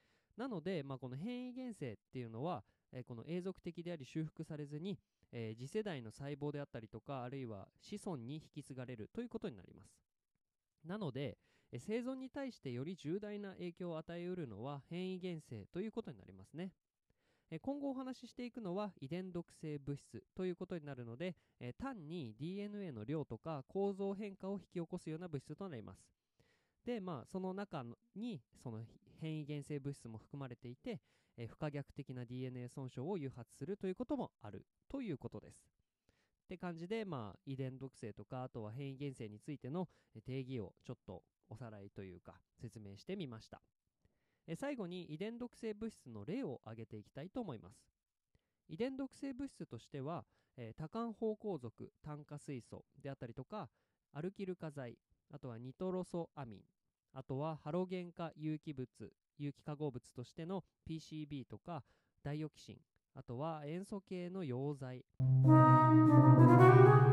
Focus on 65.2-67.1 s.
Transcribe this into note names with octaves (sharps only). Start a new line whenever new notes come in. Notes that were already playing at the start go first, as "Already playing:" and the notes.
Already playing: C3
C3 D#4
B2
C3 D4
C3
D#4
B2
B2 E4
F4
C#3 F#4
G4
G#4